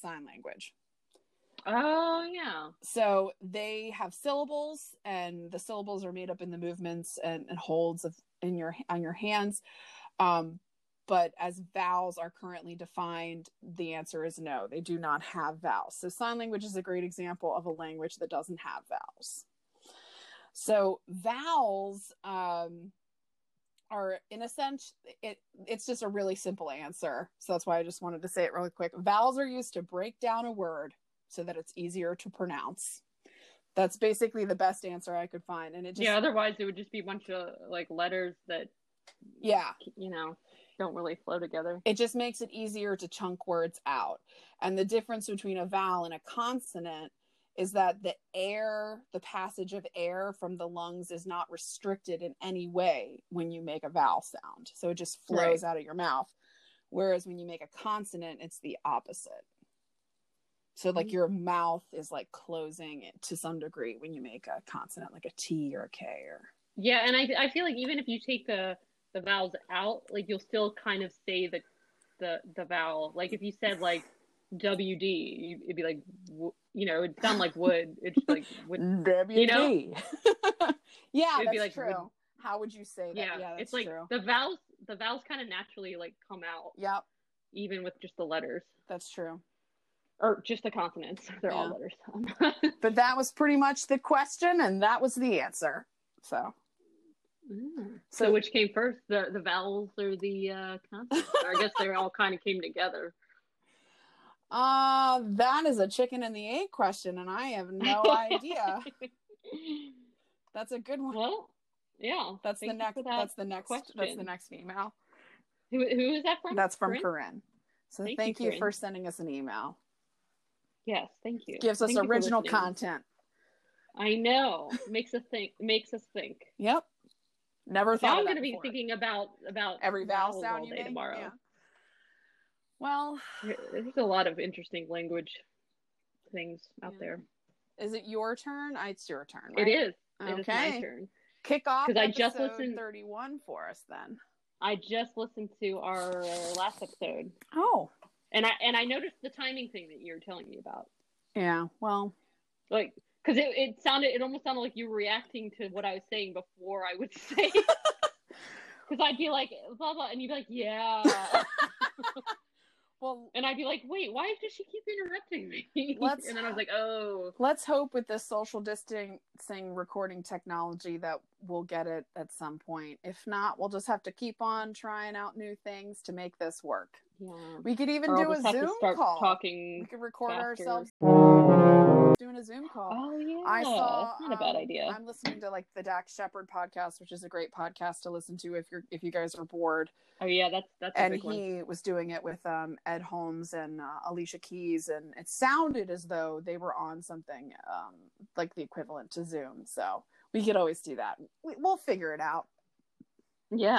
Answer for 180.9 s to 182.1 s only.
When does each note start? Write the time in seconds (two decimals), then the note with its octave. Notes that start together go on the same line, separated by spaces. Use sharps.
181.02 D#3 F#3
181.42 C#3 F3
181.83 C3 D#3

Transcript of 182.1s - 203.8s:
doing a Zoom call. Oh yeah. I saw. That's not a bad um, idea. I'm listening to like the Dax Shepard podcast, which is a great podcast to listen to if you're if you guys are bored. Oh yeah, that's that's. and he one. was doing it with um, Ed Holmes and uh, Alicia Keys, and it sounded as though they were on something um, like the equivalent to Zoom. So we could always do that. We, we'll figure it out. Yeah,